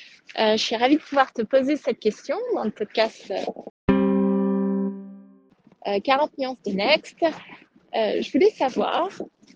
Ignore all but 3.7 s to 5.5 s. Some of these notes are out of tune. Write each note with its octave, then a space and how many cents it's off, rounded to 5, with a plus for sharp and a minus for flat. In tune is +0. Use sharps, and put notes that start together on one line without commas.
G3 +0 C4 +25